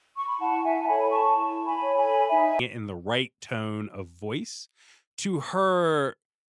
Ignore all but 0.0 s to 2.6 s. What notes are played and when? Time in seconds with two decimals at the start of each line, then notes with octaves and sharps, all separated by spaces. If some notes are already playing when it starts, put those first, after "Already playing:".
0.15 C#6
0.27 B5
0.40 E4 F#5 A5
0.64 E5 G#5
0.83 A5
0.87 A4 C#5 G#5 B5
1.11 A5 C#6
1.35 E4
1.66 G#5 B5
1.82 A4 C#5
1.97 G#5 B5
2.29 D#4 E5 G#5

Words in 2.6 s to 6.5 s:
it in the right tone of voice to her